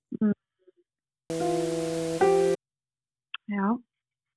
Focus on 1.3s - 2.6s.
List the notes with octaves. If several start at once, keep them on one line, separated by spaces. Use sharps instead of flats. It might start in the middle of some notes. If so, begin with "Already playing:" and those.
Already playing: E3
F4
F3 G4